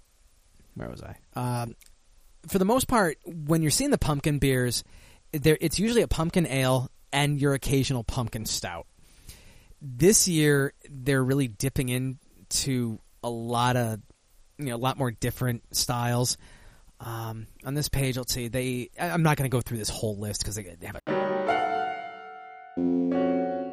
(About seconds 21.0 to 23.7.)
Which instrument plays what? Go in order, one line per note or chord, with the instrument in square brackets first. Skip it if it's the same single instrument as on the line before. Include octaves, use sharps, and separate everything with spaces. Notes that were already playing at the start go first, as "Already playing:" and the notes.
[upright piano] D#3 F#3 G3
A4 F5 F#5
[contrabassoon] F2
[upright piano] C#4 F#4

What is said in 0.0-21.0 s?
where was I? Um, for the most part, when you're seeing the pumpkin beers, there it's usually a pumpkin ale and your occasional pumpkin stout. This year, they're really dipping into a lot of you know a lot more different styles. Um, on this page, let's see. They I'm not going to go through this whole list because they, they have a